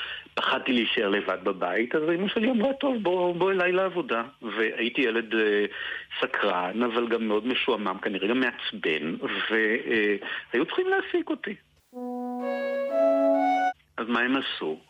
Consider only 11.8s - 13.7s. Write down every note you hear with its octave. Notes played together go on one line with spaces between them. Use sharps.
B3
C#5
C#4 E5
F#5